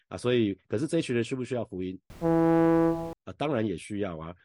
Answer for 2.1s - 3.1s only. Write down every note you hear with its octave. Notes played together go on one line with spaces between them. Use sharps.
E3